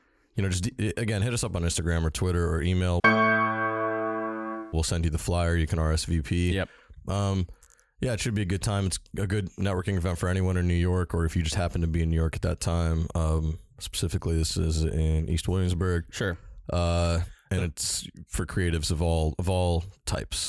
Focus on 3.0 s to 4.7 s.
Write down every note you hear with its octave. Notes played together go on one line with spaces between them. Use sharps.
A2 E4 C#6 G6 C#7